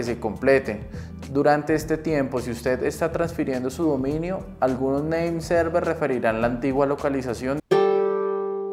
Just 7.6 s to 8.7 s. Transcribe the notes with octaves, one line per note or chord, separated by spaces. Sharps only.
G3 G4 A4